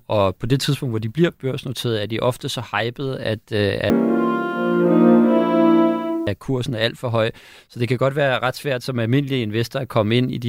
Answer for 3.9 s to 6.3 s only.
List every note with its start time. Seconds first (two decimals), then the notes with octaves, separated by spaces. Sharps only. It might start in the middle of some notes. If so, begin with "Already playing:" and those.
Already playing: E3 G3 A#3 C#4
4.09 F4
4.50 F3 A#3 D4
4.89 D#4
5.29 E4